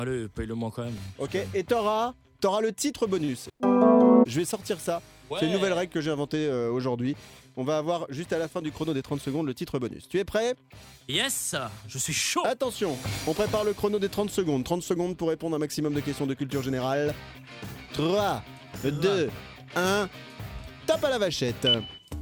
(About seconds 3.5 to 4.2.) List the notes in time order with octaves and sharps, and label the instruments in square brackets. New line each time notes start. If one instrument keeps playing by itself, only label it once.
[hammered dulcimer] G3 [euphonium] B3
[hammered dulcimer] A3
F#3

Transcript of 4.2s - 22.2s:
Je vais sortir ça. C'est une nouvelle règle que j'ai inventée euh, aujourd'hui. On va avoir juste à la fin du chrono des 30 secondes le titre bonus. Tu es prêt? Yes Je suis chaud Attention, on prépare le chrono des 30 secondes. 30 secondes pour répondre à un maximum de questions de culture générale. 3, 2, 1, tape à la vachette.